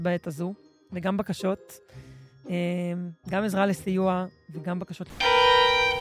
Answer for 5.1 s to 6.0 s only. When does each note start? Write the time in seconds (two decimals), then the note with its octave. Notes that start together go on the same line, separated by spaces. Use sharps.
5.21 A#4 B4 G5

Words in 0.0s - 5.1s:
בעת הזו, וגם בקשות. גם עזרה לסיוע וגם בקשות